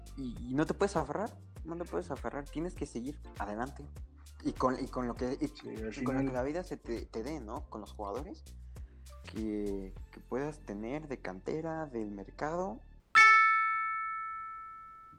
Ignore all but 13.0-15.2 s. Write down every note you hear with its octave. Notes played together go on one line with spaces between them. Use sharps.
E6 A6 C#7